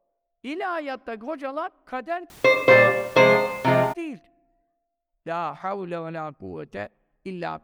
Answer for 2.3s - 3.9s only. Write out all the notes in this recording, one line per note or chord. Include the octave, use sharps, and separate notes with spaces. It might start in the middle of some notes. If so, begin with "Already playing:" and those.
C5
A#2 G3 C5
C3 F3 G#3 C5
C3 F3 G#3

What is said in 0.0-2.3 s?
İlahiyattaki hocalar kader